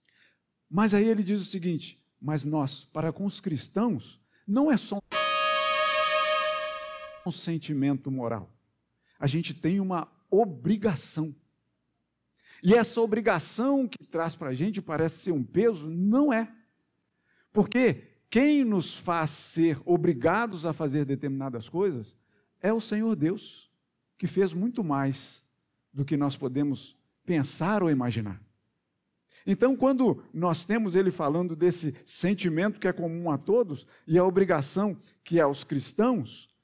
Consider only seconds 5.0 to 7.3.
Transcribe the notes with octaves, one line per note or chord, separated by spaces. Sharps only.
C#5 D#5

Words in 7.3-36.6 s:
um sentimento moral. A gente tem uma obrigação. E essa obrigação que traz para a gente parece ser um peso, não é. Porque quem nos faz ser obrigados a fazer determinadas coisas é o Senhor Deus, que fez muito mais do que nós podemos pensar ou imaginar. Então, quando nós temos ele falando desse sentimento que é comum a todos e a obrigação que é aos cristãos,